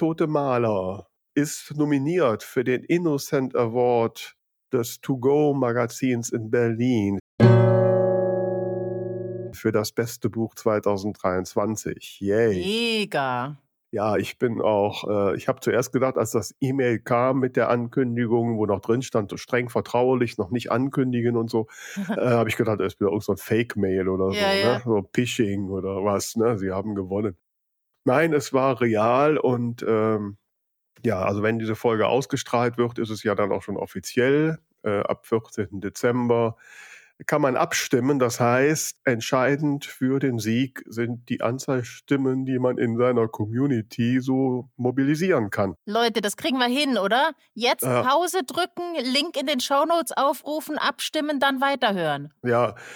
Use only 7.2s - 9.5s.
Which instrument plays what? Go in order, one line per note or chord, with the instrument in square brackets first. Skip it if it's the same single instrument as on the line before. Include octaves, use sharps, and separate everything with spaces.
[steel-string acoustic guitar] A#2 F#3